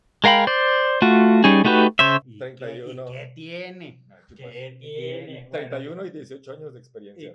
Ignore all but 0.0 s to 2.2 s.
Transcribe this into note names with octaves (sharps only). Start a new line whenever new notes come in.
G#3 A#4 F5 G5 B5
C5 D5
A3 F4 F#4
G3 C#4 D#4 G#4
A3 D#4 F#4 G4 B4
C#3 C5 C#5 E5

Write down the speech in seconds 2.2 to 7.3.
¿Y 31. ¿Qué, y qué tiene? ¿Qué tiene? 31 y 18 años de experiencia.